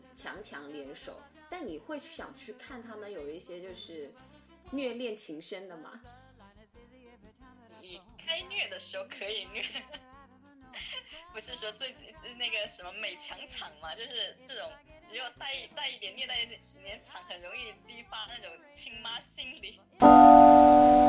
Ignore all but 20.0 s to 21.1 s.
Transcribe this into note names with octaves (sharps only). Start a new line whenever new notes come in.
B3 D4 F5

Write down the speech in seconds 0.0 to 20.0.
强强联手，但你会想去看他们有一些就是虐恋情深的吗？你该虐的时候可以虐，不是说最那个什么美强惨嘛，就是这种如果带带一点虐待一点惨，很容易激发那种亲妈心理，